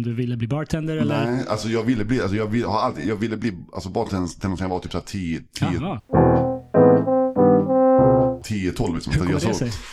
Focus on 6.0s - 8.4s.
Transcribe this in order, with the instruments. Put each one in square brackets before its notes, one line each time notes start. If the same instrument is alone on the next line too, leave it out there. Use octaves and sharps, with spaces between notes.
[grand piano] E1 E2 B2 [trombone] C4
[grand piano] A2 E3 G#3 C4 D#4 [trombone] B3
[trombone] C4
[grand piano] G2 D#3 G3 [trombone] B3
[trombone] C4
[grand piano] C#2 B2 G#3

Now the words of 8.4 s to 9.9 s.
10 12 liksom. Hur kommer jag det sig?